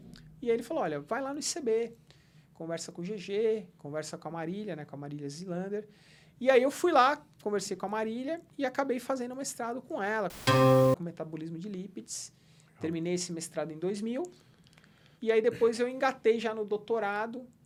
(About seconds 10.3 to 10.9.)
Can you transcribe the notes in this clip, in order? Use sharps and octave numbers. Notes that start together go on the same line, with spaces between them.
C3 C4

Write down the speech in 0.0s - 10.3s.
E aí ele falou: olha, vai lá no ICB, conversa com o GG, conversa com a Marília, né, com a Marília Zilander. E aí eu fui lá, conversei com a Marília e acabei fazendo mestrado com ela,